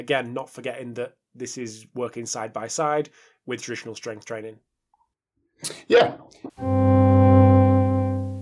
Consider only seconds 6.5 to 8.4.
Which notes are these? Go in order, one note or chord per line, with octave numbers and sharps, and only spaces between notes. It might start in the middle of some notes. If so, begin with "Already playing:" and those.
G2 C4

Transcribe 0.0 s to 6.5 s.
Again, not forgetting that this is working side by side with traditional strength training. Yeah.